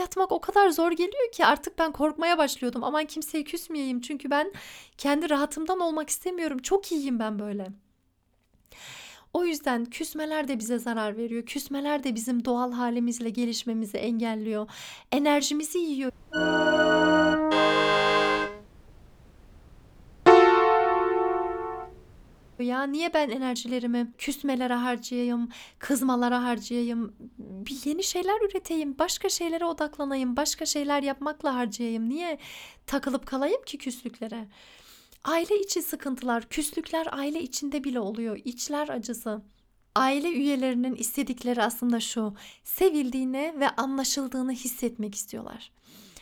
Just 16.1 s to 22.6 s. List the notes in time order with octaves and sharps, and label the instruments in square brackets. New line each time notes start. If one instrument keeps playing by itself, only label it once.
[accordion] F2 F#6 [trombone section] D#4
[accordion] D#3 C5 [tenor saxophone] G#3
[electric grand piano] F4 F#4 A4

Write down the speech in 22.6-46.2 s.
ya. Niye ben enerjilerimi küsmelere harcayayım, kızmalara harcayayım, bir yeni şeyler üreteyim, başka şeylere odaklanayım, başka şeyler yapmakla harcayayım. Niye takılıp kalayım ki küslüklere? Aile içi sıkıntılar, küslükler aile içinde bile oluyor. İçler acısı. Aile üyelerinin istedikleri aslında şu. Sevildiğini ve anlaşıldığını hissetmek istiyorlar.